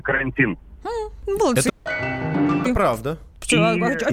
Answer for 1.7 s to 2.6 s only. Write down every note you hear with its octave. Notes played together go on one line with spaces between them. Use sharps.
D#5 F#6 B6 C#7
C2 G4 E7
D#2
D3 F3 G3 C#4 D4
D6 E7